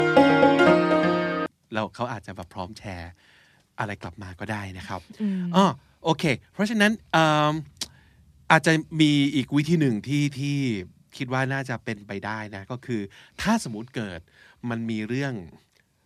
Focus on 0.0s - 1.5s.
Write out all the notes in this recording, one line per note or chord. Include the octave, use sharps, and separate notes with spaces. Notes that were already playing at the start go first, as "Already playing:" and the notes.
Already playing: D#3 F4
C#4
D#3
C#4
F4
F3 D#4
D#4
F3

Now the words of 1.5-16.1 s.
เราเขาอาจจะแบบพร้อมแชร์อะไรกลับมาก็ได้นะครับอ๋อโอเค เพราะฉะนั้นอืมอาจจะมีอีกวิธีหนึ่งที่ที่คิดว่าน่าจะเป็นไปได้นะก็คือถ้าสมมติเกิดมันมีเรื่อง